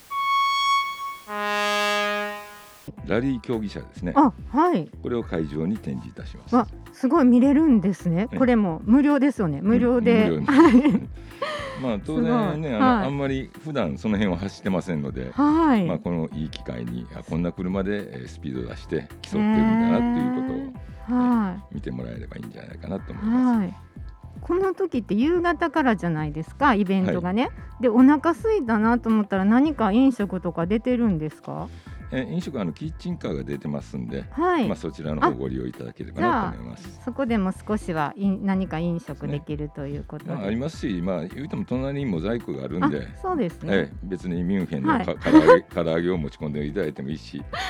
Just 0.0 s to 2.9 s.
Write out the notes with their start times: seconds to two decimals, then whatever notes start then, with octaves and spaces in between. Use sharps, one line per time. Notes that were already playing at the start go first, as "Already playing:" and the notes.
0.12 C#6
1.29 G#3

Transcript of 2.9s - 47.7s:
るラリー競技車ですね、あはい。これを会場に展示いたします。わすごい見れるんですね。ええ。これも無料ですよね。無料で、うん無料はいまあ当然ねあの、はい。あんまり普段その辺を走ってませんので、はい、まあ、このいい機会にあこんな車でえースピードを出して競ってるんだなっていうことをは見てもらえればいいんじゃないかなとい思います。はい。この時って夕方からじゃないですかイベントがね、でお腹空いたなと思ったら何か飲食とか出てるんですか？え飲食あのキッチンカーが出てますんで、はい、まあそちらの方ご利用いただければなと思います。そこでも少しはい何か飲食できるということで、まあ、ありますし、まあ言うても隣にモザイクがあるんで、そうですね。ええ、別にミュンヘンのはいか、唐揚げ 唐揚げを持ち込んでいただいてもいいし、